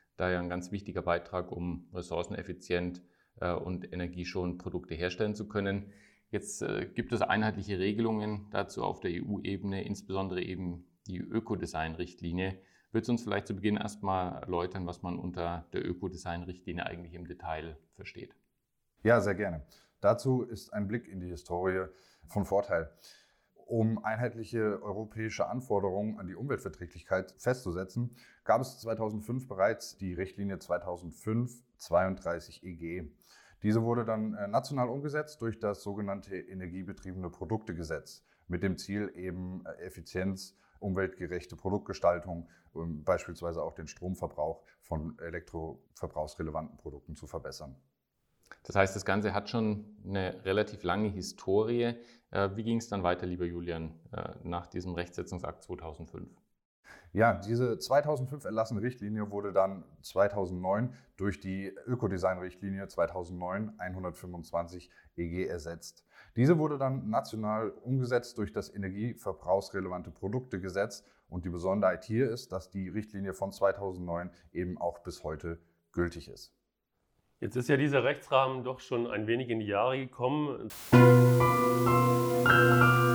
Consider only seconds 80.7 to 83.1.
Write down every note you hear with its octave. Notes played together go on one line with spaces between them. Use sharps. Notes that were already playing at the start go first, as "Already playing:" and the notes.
B2 B3 F4 B4 A5 C6
B5 D6
C6 E6
F6
E6 G6
E6
D6 F6